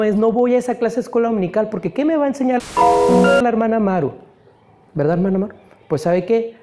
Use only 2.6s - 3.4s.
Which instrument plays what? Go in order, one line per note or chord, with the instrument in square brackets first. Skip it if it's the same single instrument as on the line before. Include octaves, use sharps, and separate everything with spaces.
[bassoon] E2 [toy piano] F5 A#5 B5
[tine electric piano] F#3 B3
[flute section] C#5 [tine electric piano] F6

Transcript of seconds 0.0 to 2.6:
es no voy a esa clase de escuela dominical porque ¿qué me va a enseñar